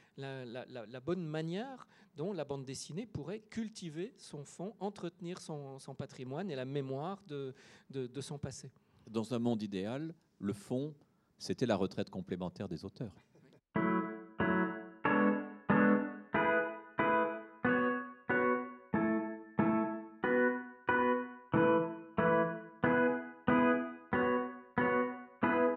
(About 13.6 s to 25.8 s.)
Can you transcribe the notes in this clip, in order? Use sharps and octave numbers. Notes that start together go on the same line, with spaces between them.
F#3 A3 E4
F#3 A3 E4
G#3 B3 D4 A4 C#5
G#3 B3 D4 A4 C#5
A3 E4 G#4 B4
A3 E4 G#4 B4
B3 F#4 C#5
B3 F#4 C#5
A3 E4 A4
A3 E4 A4
B3 F#4 B4
B3 F#4 B4
E3 A3 E4 B4
E3 A3 E4 B4
B3 E4 G#4 B4
B3 E4 G#4 B4
B3 F#4 C#5
B3 F#4 C#5
B3 E4 G#4 B4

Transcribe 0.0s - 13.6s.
la, bonne manière dont la bande dessinée pourrait cultiver son fond, entretenir son, patrimoine et la mémoire de, de, son passé. Dans un monde idéal, le fond, c'était la retraite complémentaire des auteurs.